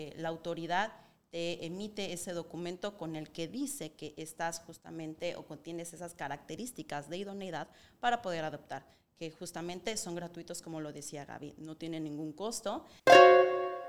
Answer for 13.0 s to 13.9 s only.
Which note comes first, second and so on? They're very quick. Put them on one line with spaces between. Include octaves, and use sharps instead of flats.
C5 F5 C#5 F#4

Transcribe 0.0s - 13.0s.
la autoridad te emite ese documento con el que dice que estás justamente o contienes esas características de idoneidad para poder adoptar que justamente son gratuitos, como lo decía Gaby, no tienen ningún costo